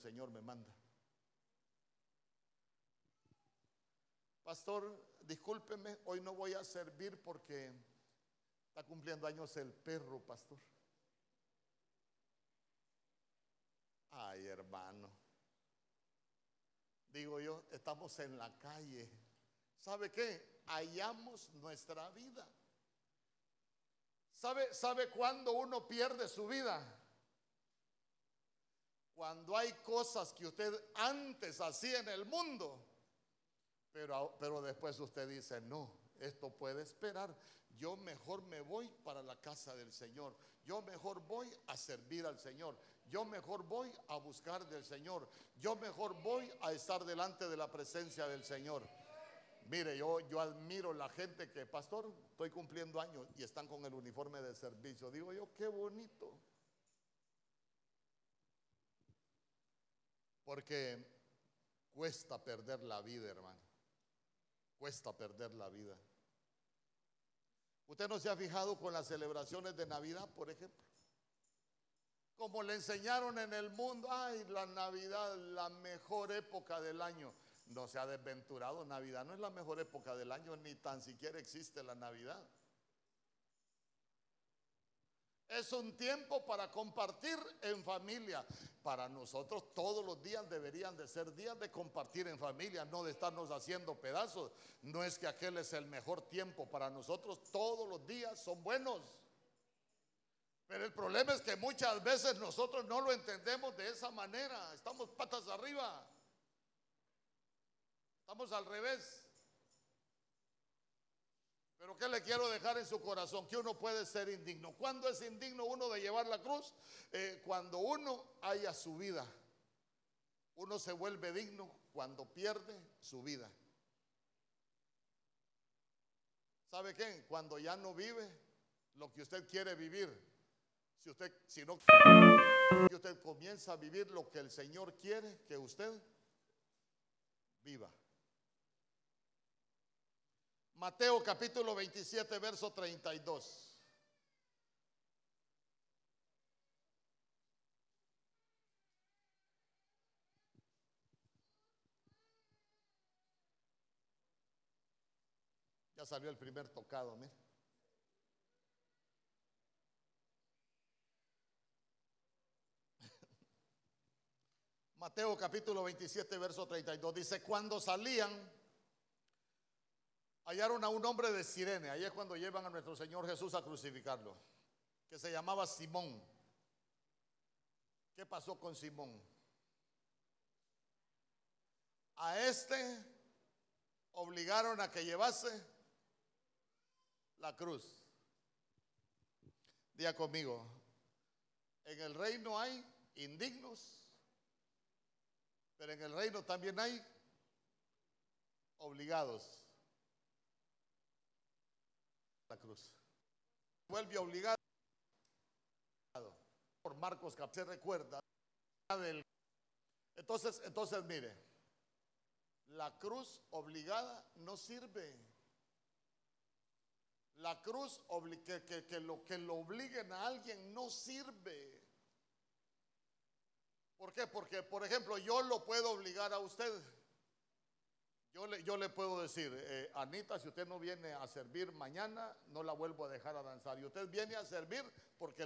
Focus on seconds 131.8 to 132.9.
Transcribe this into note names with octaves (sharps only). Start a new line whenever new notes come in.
D#5
D5
F3 A3 C#4 D#5
D5
C5
F#3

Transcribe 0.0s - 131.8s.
Señor me manda. Pastor, discúlpeme, hoy no voy a servir porque está cumpliendo años el perro, pastor. Ay, hermano. Digo yo, estamos en la calle. ¿Sabe qué? Hallamos nuestra vida. ¿Sabe, ¿Sabe cuándo uno pierde su vida? Cuando hay cosas que usted antes hacía en el mundo, pero, pero después usted dice, no, esto puede esperar. Yo mejor me voy para la casa del Señor. Yo mejor voy a servir al Señor. Yo mejor voy a buscar del Señor. Yo mejor voy a estar delante de la presencia del Señor. Mire, yo, yo admiro la gente que, pastor, estoy cumpliendo años y están con el uniforme de servicio. Digo yo, qué bonito. Porque cuesta perder la vida, hermano. Cuesta perder la vida. ¿Usted no se ha fijado con las celebraciones de Navidad, por ejemplo? Como le enseñaron en el mundo, ay, la Navidad, la mejor época del año. No se ha desventurado, Navidad no es la mejor época del año, ni tan siquiera existe la Navidad. Es un tiempo para compartir en familia. Para nosotros todos los días deberían de ser días de compartir en familia, no de estarnos haciendo pedazos. No es que aquel es el mejor tiempo. Para nosotros todos los días son buenos. Pero el problema es que muchas veces nosotros no lo entendemos de esa manera. Estamos patas arriba. Estamos al revés. Pero ¿qué le quiero dejar en su corazón? Que uno puede ser indigno. ¿Cuándo es indigno uno de llevar la cruz? Eh, cuando uno haya su vida. Uno se vuelve digno cuando pierde su vida. ¿Sabe qué? Cuando ya no vive lo que usted quiere vivir, si usted, sino